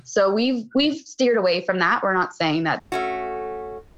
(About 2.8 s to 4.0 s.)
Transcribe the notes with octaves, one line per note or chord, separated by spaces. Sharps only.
A3 C#4 F#4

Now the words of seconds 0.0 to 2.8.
So we've we've steered away from that. We're not saying that